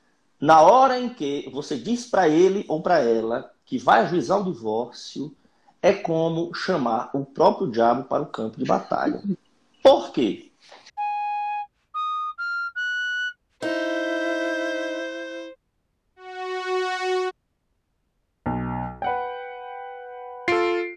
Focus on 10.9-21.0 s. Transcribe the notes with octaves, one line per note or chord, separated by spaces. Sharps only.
G#5
D#6
F6
F#6
D#4 E4 C5 G6
F#4
B1
B4 F#5 G5
F4 A4 C7 D7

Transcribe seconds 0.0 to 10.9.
na hora em que você diz para ele ou para ela que vai ajuizar o divórcio, é como chamar o próprio diabo para o campo de batalha. Por quê?